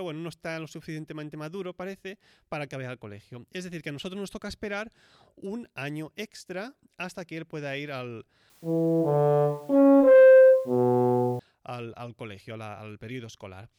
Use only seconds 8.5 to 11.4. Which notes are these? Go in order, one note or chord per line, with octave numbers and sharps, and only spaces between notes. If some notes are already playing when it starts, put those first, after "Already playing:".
E3
D3
C#4
C5
B2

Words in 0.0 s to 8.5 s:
bueno, no está lo suficientemente maduro, parece, para que vaya al colegio. Es decir, que a nosotros nos toca esperar un año extra hasta que él pueda ir al,